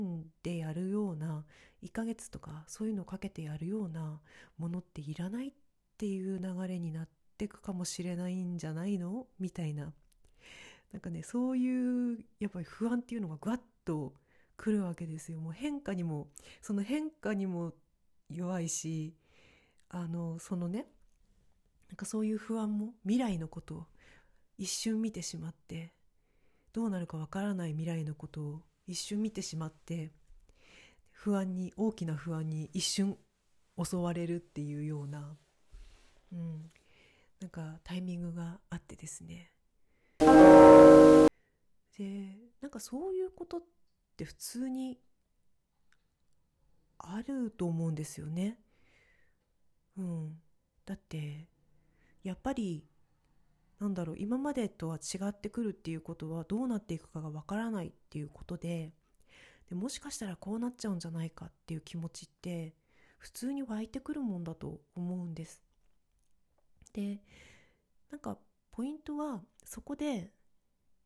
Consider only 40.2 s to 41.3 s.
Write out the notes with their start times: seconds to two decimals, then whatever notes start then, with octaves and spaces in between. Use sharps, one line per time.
40.21 D#3
40.27 C4
40.33 D#3
40.39 F#3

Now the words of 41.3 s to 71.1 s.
でなんかそういうことって普通にあると思うんですよね。うん、だってやっぱりなんだろう今までとは違ってくるっていうことはどうなっていくかがわからないっていうことででもしかしたらこうなっちゃうんじゃないかっていう気持ちって普通に湧いてくるもんだと思うんです。でなんかポイントはそこで